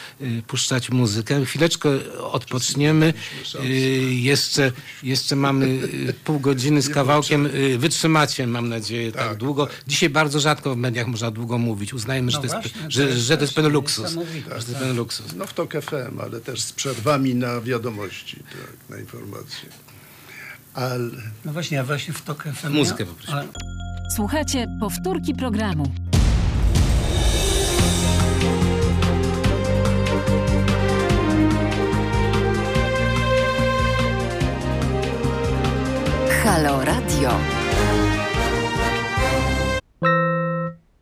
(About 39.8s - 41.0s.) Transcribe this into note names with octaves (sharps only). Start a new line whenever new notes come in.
E3 C5 E6 A#6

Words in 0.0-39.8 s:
y, puszczać muzykę. Chwileczkę odpoczniemy. Y, jeszcze, jeszcze mamy y, pół godziny z kawałkiem. Wytrzymacie, mam nadzieję, tak, tak długo. Tak. Dzisiaj bardzo rzadko w mediach można długo mówić. Uznajmy, że, no to, jest, że, że to jest pewien luksus. Że to jest pewien luksus. No w TOK FM, ale też z przerwami na wiadomości, tak, na informacje. Ale... No właśnie, ja właśnie w TOK FM... Muzykę poprosiłem. Ale... Słuchajcie, powtórki programu. Halo Radio.